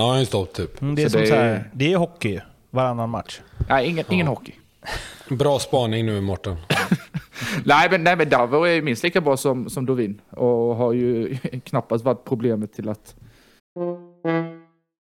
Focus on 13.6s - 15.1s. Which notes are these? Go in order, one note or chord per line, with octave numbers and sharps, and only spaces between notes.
F3
E3